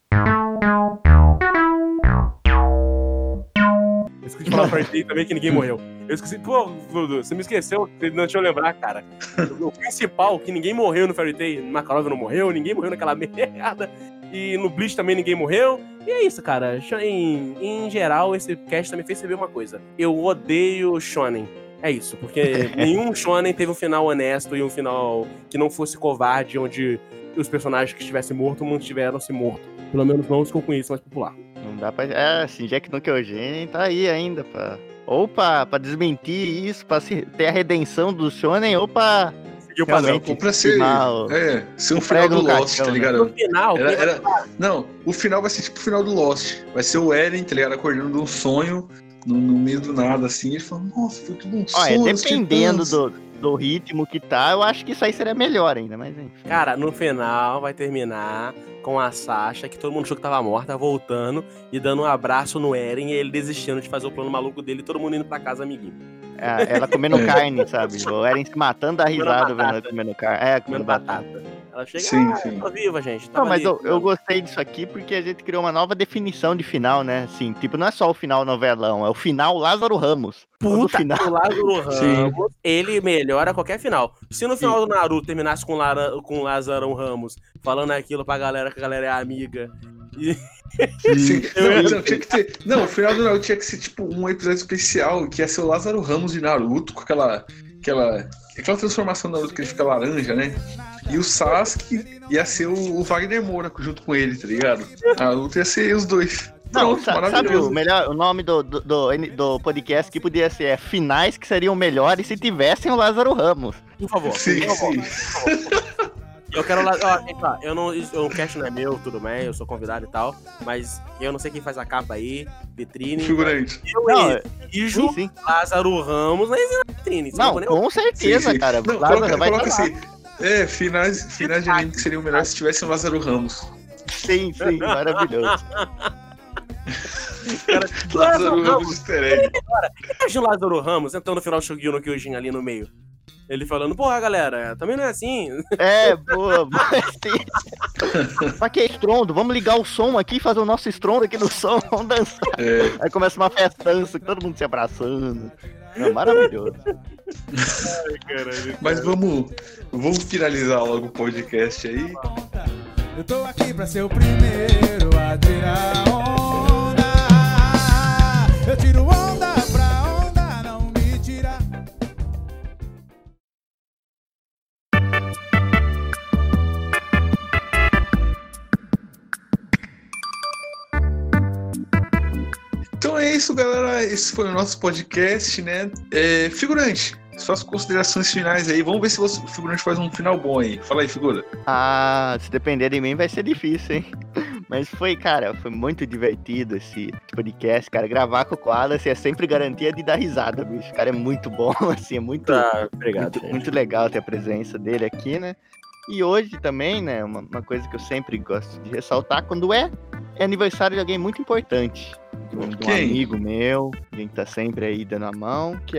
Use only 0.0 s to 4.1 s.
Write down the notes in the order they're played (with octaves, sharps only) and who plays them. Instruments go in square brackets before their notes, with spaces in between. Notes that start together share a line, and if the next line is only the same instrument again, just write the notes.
[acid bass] G#2
A3
G#3
D#2
F#4
E4
B1
C2
G#3